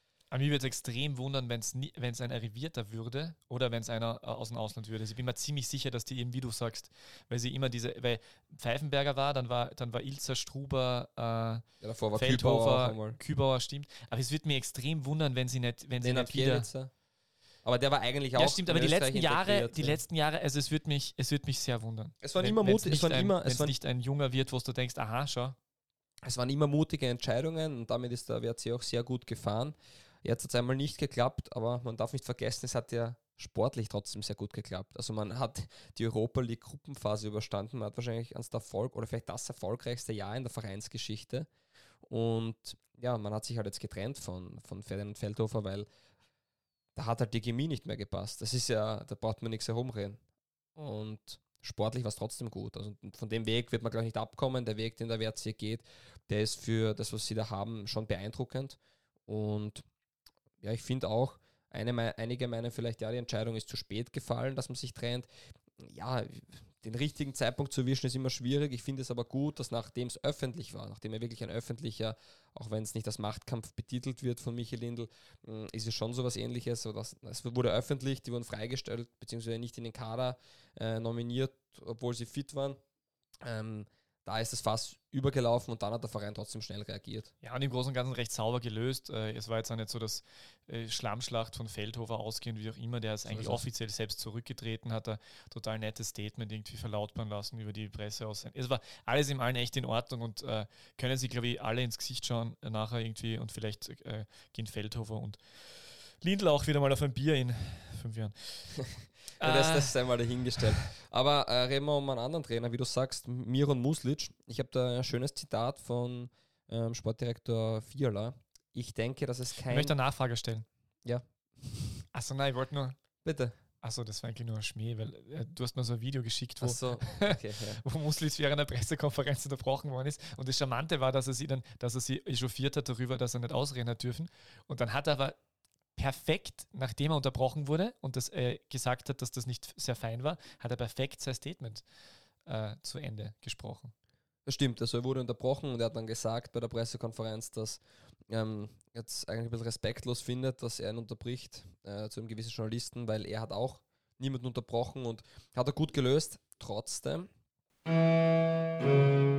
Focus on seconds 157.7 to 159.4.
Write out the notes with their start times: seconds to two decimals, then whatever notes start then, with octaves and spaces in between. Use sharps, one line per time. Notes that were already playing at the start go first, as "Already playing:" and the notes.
157.86 E3
158.80 C#3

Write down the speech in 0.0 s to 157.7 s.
An mir wird es extrem wundern, wenn es ein Arrivierter würde oder wenn es einer äh, aus dem Ausland würde. Also ich bin mir ziemlich sicher, dass die eben, wie du sagst, weil sie immer diese, weil Pfeifenberger war, dann war, dann war Ilzer, Struber, äh, Ja, davor war Kübauer Feldhofer, einmal. Kübauer, stimmt. Aber es wird mir extrem wundern, wenn sie nicht, wenn sie nicht wieder. Aber der war eigentlich auch. Ja, stimmt, aber die letzten Jahre, integriert, die letzten Jahre, also es wird mich, es wird mich sehr wundern. Es waren Wenn- immer mutig, es waren ein, immer, es waren, nicht ein junger wird, wo du denkst, aha, schau. es waren immer mutige Entscheidungen und damit ist der WRC auch sehr gut gefahren. Jetzt hat es einmal nicht geklappt, aber man darf nicht vergessen, es hat ja sportlich trotzdem sehr gut geklappt. Also man hat die Europa League Gruppenphase überstanden, man hat wahrscheinlich ans Erfolg oder vielleicht das erfolgreichste Jahr in der Vereinsgeschichte. Und ja, man hat sich halt jetzt getrennt von, von Ferdinand Feldhofer, weil da hat halt die Chemie nicht mehr gepasst. Das ist ja, da braucht man nichts herumreden. Und sportlich war es trotzdem gut. Also von dem Weg wird man, glaube ich, nicht abkommen. Der Weg, den der WRC geht, der ist für das, was sie da haben, schon beeindruckend. Und ja, ich finde auch, eine, einige meinen vielleicht, ja, die Entscheidung ist zu spät gefallen, dass man sich trennt. Ja, den richtigen Zeitpunkt zu erwischen ist immer schwierig. Ich finde es aber gut, dass nachdem es öffentlich war, nachdem er wirklich ein öffentlicher, auch wenn es nicht als Machtkampf betitelt wird von Michael Lindl, mh, ist es schon ähnliches. So dass, es wurde öffentlich, die wurden freigestellt, beziehungsweise nicht in den Kader äh, nominiert, obwohl sie fit waren. Ähm, da ist das Fass übergelaufen und dann hat der Verein trotzdem schnell reagiert. Ja, und im Großen und Ganzen recht sauber gelöst. Äh, Es war jetzt auch nicht so, dass äh, Schlammschlacht von Feldhofer ausgehend, wie auch immer, der ist eigentlich ist es. offiziell selbst zurückgetreten, hat er total nettes Statement irgendwie verlautbaren lassen über die Presse aus. Es war alles im Allen echt in Ordnung und äh, können sie, glaube ich, alle ins Gesicht schauen äh, nachher irgendwie und vielleicht äh, gehen Feldhofer und Lindl auch wieder mal auf ein Bier in fünf Jahren. Ja, das, Äh, das ist einmal dahingestellt. Aber äh, reden wir um einen anderen Trainer, wie du sagst, Miron Muslic. Ich habe da ein schönes Zitat von ähm, Sportdirektor Fiala. Ich denke, dass es ich kein. möchte eine Nachfrage stellen. Ja. Achso, nein, ich wollte nur. Bitte. Achso, das war eigentlich nur ein Schmäh, weil äh, du hast mir so ein Video geschickt, wo, Achso, okay. Ja. wo Muslis während der Pressekonferenz unterbrochen worden ist. Und das Charmante war, dass er sie dann, dass er sie echauffiert hat darüber, dass er nicht ausreden hat dürfen. Und dann hat er aber perfekt, nachdem er unterbrochen wurde und das äh, gesagt hat, dass das nicht sehr fein war, hat er perfekt sein Statement äh, zu Ende gesprochen. Das stimmt, also er wurde unterbrochen und er hat dann gesagt bei der Pressekonferenz, dass ähm, jetzt eigentlich ein bisschen respektlos findet, dass er ihn unterbricht äh, zu einem gewissen Journalisten, weil er hat auch niemanden unterbrochen und hat er gut gelöst. Trotzdem,